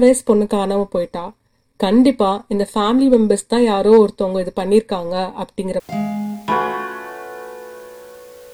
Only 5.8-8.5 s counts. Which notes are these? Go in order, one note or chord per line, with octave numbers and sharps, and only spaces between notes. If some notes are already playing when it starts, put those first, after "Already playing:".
G#3 F5
A3 C#4 F4 F#4 B4 C#5 B5